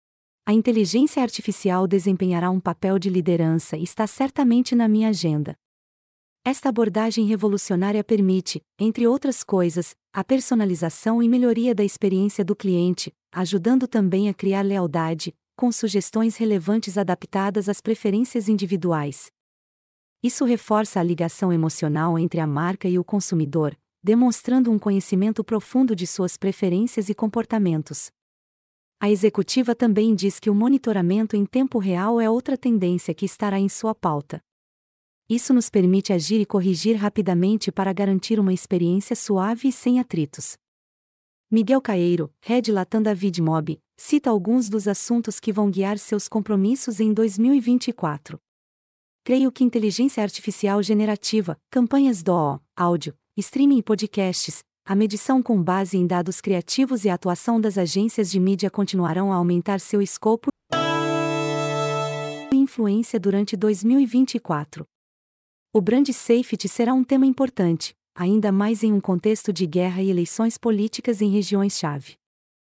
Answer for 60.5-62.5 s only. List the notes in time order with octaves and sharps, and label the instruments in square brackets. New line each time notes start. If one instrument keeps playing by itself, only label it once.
[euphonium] D3 [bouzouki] E4 [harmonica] A4 E5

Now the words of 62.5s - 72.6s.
e influência durante 2024. O brand safety será um tema importante, ainda mais em um contexto de guerra e eleições políticas em regiões-chave.